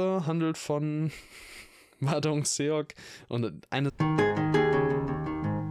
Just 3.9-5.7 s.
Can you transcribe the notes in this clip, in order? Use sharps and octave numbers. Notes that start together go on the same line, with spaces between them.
D#3
G#2 G#4
D#3
D#2 G#4
C#3
D#2
D#2
D#3
G#2